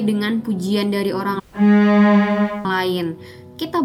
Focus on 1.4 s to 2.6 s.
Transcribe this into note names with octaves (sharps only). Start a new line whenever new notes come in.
G#3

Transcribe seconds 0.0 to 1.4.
dengan pujian dari orang